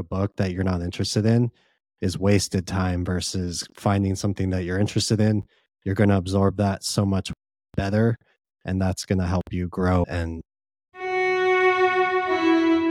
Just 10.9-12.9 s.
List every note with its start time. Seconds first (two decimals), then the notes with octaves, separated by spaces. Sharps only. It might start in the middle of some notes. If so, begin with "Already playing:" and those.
10.98 F#4
12.27 E4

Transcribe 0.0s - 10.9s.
book that you're not interested in is wasted time versus finding something that you're interested in. You're going to absorb that so much better, and that's going to help you grow and